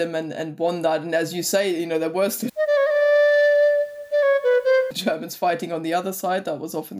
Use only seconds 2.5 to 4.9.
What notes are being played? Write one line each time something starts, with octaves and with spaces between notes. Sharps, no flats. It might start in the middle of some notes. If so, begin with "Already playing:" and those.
D#5
D5
C#5
D#5
D5
D5
C#5
B4
C5